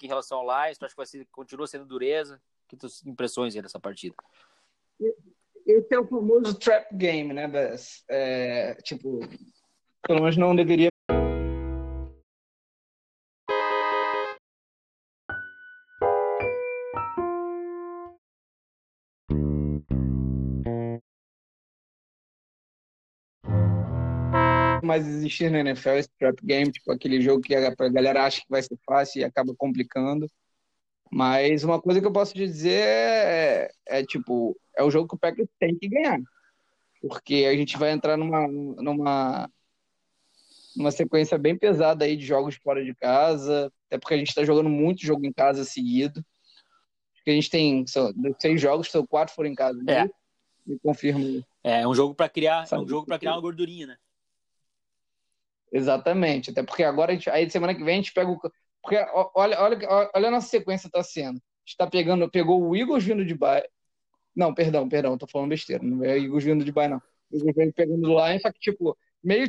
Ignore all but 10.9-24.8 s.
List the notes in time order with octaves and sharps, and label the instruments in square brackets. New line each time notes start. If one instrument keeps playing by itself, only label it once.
[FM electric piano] C2 E4 [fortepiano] B3 G#4 A#4
[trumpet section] D#4 B5 [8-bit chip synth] G#4 C5
[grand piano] F#6
G#4 B4 D5 F5 G5 B5
B4 D7
A#5 E6
F4
[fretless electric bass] D2
C2
A#2
[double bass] F2 G#2
E2 B2
[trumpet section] E4 C5 A#5